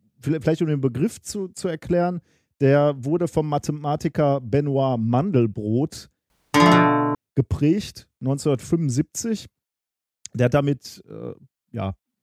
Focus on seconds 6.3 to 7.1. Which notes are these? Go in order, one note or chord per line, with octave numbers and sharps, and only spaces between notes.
D3
F3
A3
B2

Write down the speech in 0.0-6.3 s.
vielleicht um den Begriff zu, zu erklären, der wurde vom Mathematiker Benoit Mandelbrot